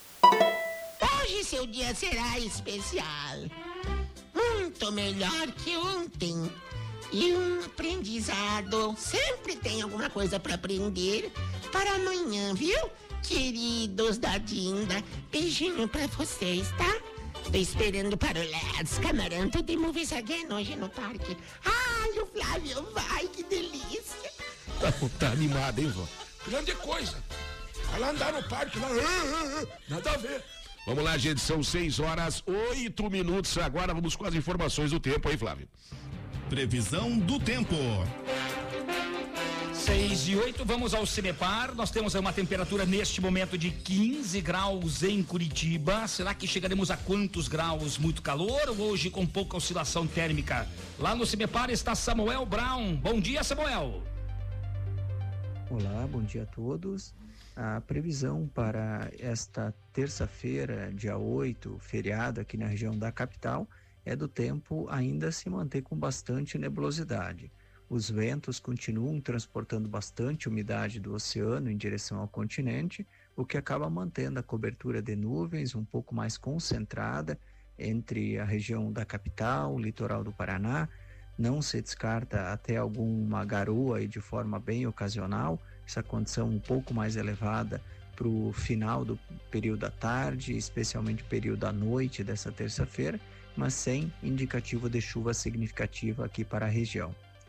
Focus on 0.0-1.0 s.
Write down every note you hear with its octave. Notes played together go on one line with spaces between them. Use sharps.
B5
A4
E5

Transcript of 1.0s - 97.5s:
Hoje seu dia será especial. Muito melhor que ontem. E um aprendizado. Sempre tem alguma coisa pra aprender para amanhã, viu? Queridos da Dinda, beijinho pra vocês, tá? Tô esperando para o Let's Camarão the Movies Again hoje no parque. Ai, o Flávio vai, que delícia. Tá, tá animada, hein, vó? Grande coisa. Lá andar no parque lá. ah, ah, ah, Nada a ver. Vamos lá, gente. São 6 horas, 8 minutos. Agora vamos com as informações do tempo aí, Flávio. Previsão do tempo. 6 e 8, vamos ao Cinepar. Nós temos uma temperatura neste momento de 15 graus em Curitiba. Será que chegaremos a quantos graus? Muito calor ou hoje com pouca oscilação térmica? Lá no Cinepar está Samuel Brown. Bom dia, Samuel. Olá, bom dia a todos. A previsão para esta terça-feira, dia 8, feriado aqui na região da capital, é do tempo ainda se manter com bastante nebulosidade. Os ventos continuam transportando bastante umidade do oceano em direção ao continente, o que acaba mantendo a cobertura de nuvens um pouco mais concentrada entre a região da capital, o litoral do Paraná. Não se descarta até alguma garoa aí de forma bem ocasional, essa condição um pouco mais elevada para o final do período da tarde, especialmente período da noite dessa terça-feira, mas sem indicativo de chuva significativa aqui para a região.